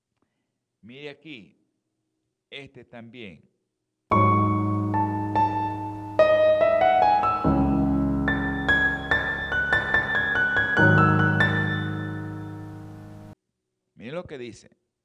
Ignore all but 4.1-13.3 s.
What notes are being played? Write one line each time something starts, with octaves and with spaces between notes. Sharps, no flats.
G#2 F#3 C#6
A5
A5
D#5
E5
F#5
G#5
E6
C#2 C#3 E3
A6
G#6
A6
F#6
A6
A6
G#6
F#6
G#6
G#2 D#3 F#3 F#6
E6
F#6
A6